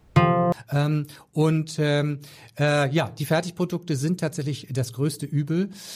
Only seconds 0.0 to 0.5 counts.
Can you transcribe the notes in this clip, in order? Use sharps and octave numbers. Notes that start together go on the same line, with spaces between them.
F3